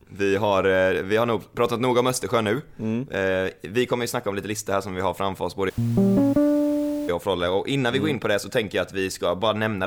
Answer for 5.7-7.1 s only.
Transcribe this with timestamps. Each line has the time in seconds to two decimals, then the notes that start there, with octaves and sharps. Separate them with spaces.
5.78 A#2
5.97 G3
6.17 C#4
6.36 D4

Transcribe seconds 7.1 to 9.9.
jag och Frolle. Och innan vi går in på det så tänker jag att vi ska bara nämna